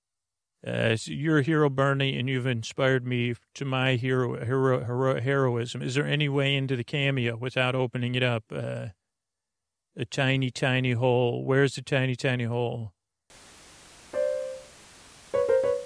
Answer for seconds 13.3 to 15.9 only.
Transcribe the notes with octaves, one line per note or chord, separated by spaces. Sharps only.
C5 D5
B4 C#5
A#4 C5
B4 C#5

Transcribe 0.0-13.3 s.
Uh, so you're a hero, Bernie, and you've inspired me to my hero, hero, hero heroism. Is there any way into the cameo without opening it up? Uh, a tiny, tiny hole. Where's the tiny, tiny hole?